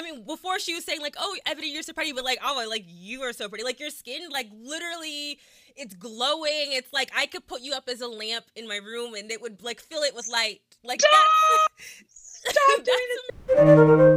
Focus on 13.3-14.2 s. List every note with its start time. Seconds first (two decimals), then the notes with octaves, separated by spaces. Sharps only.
13.49 C5
13.55 D#3 D5
13.66 D5
13.76 A#4
13.87 A#4
13.97 C5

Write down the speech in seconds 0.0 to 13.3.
mean, before she was saying like, "Oh, Eboni, you're so pretty," but like, "Oh, like you are so pretty." Like your skin, like literally, it's glowing. It's like I could put you up as a lamp in my room, and it would like fill it with light. Like that's. Stop doing That's